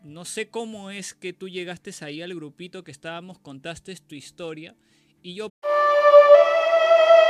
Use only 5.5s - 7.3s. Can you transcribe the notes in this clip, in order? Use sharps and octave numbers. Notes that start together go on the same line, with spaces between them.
D5
E5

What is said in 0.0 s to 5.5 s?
no sé cómo es que tú llegaste ahí al grupito que estábamos, contaste tu historia y yo